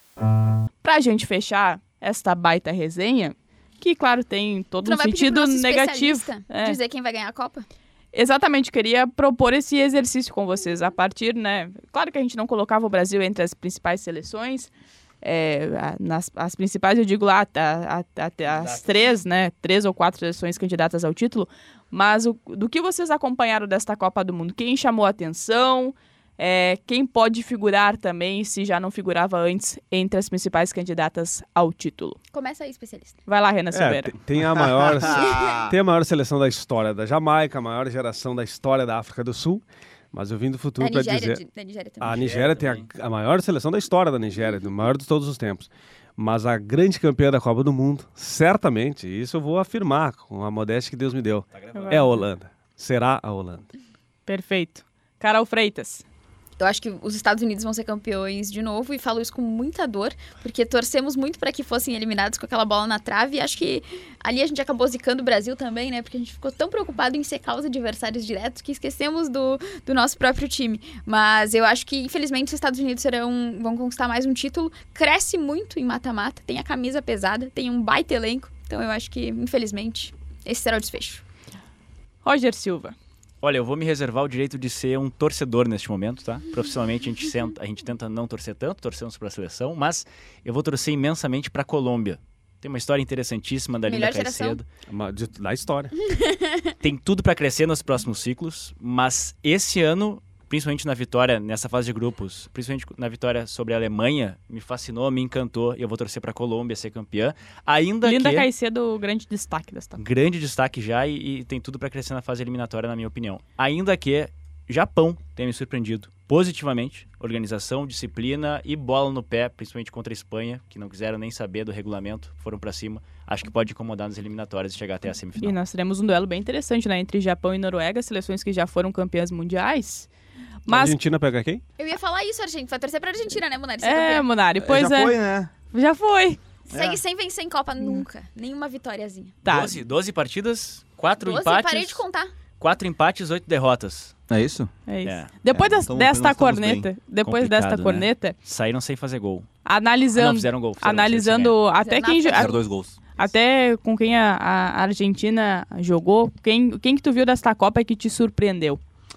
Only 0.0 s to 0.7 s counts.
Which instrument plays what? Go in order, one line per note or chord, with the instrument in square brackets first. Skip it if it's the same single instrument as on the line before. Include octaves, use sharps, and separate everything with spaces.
[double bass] A2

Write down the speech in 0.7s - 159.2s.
Pra gente fechar esta baita resenha, que claro tem todo Tu um sentido negativo. É. dizer quem vai ganhar a Copa? Exatamente, queria propor esse exercício com vocês a partir, né? Claro que a gente não colocava o Brasil entre as principais seleções. É, nas, as principais, eu digo lá, a- a- a- as três, né? Três ou quatro seleções candidatas ao título. Mas o- do que vocês acompanharam desta Copa do Mundo? Quem chamou a atenção? É, quem pode figurar também, se já não figurava antes, entre as principais candidatas ao título? Começa aí, especialista. Vai lá, Renan É, Silveira. te- tem a maior tem a maior seleção da história da Jamaica, a maior geração da história da África do Sul. Mas eu vim do futuro para dizer de- da Nigéria também. a Nigéria tem a, a maior seleção da história da Nigéria, o maior de todos os tempos. Mas a grande campeã da Copa do Mundo, certamente, isso eu vou afirmar com a modéstia que Deus me deu, é a Holanda. Será a Holanda. Perfeito. Carol Freitas. Eu acho que os Estados Unidos vão ser campeões de novo e falo isso com muita dor, porque torcemos muito para que fossem eliminados com aquela bola na trave e acho que ali a gente acabou zicando o Brasil também, né? Porque a gente ficou tão preocupado em secar os adversários diretos que esquecemos do, do nosso próprio time. Mas eu acho que, infelizmente, os Estados Unidos serão, vão conquistar mais um título. Cresce muito em mata-mata, tem a camisa pesada, tem um baita elenco. Então eu acho que, infelizmente, esse será o desfecho. Roger Silva. Olha, eu vou me reservar o direito de ser um torcedor neste momento, tá? Profissionalmente a gente, senta, a gente tenta não torcer tanto, torcemos para a seleção, mas eu vou torcer imensamente para a Colômbia. Tem uma história interessantíssima da Linda Melhor geração. Caicedo. Uma- de- Da história. Tem tudo para crescer nos próximos ciclos, mas esse ano, principalmente na vitória, nessa fase de grupos, principalmente na vitória sobre a Alemanha, me fascinou, me encantou e eu vou torcer para a Colômbia ser campeã. Ainda Linda que Caicedo, grande destaque desta grande destaque já e, e tem tudo para crescer na fase eliminatória, na minha opinião. Ainda que Japão tenha me surpreendido positivamente, organização, disciplina e bola no pé, principalmente contra a Espanha, que não quiseram nem saber do regulamento, foram para cima. Acho que pode incomodar nas eliminatórias e chegar até a semifinal. E nós teremos um duelo bem interessante, né? Entre Japão e Noruega, seleções que já foram campeãs mundiais. A Mas. Argentina pega quem? Eu ia falar isso, Argentina. Vai torcer pra Argentina, né, Munari? Ser É. Munari, pois já é. foi, né? Já foi. Segue É. sem vencer em Copa nunca. Nenhuma vitóriazinha. Tá. 12, 12 partidas, 4 Doze, empates, parei de contar. 4 empates, 8 derrotas. É isso? É isso. É. Depois É, das- então desta corneta, depois desta né? corneta, Saíram sem fazer gol. analisando, Não fizeram gol. fizeram- analisando até Fizeram quem, a- Zero dois gols. até com quem a, a Argentina jogou, quem, quem que tu viu desta Copa que te surpreendeu?